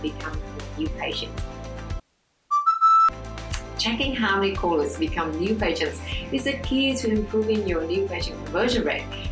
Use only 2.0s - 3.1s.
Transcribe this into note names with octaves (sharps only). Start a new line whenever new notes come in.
D6
E6
E6